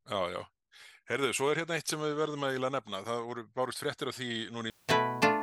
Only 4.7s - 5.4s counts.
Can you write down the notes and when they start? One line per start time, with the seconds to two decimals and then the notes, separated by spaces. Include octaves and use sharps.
4.89 B2 A3 E4 B4
5.22 A3 D4 F4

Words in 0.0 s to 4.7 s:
Já, já. Herðu, svo er hérna eitt sem við verðum að eiginlega nefna. Það voru bárust fréttir af því núna